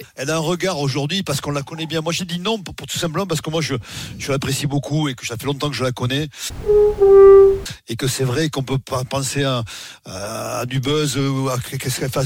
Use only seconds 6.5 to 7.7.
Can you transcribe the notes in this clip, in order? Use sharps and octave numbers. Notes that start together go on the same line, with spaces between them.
G#4
G4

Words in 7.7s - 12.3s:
et que c'est vrai qu'on peut pas penser à, à du buzz ou à qu'est-ce qu'elle